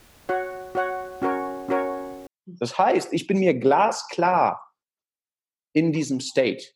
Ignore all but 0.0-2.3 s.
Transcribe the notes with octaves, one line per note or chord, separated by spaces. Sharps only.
F#4 C#5 F#5
F#4 C#5 F#5
C#4 F#4 A#4 C#5
C#4 F#4 A#4 C#5